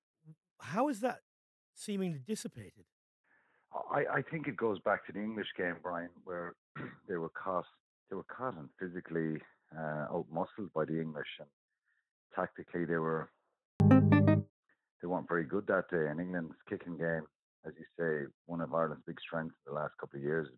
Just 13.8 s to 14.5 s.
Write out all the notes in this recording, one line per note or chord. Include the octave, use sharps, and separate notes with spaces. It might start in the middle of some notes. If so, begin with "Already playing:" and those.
Already playing: G#2 D#3 G3
C4
D4
D#4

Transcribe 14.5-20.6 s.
they weren't very good that day. And England's kicking game, as you say, one of Ireland's big strengths in the last couple of years has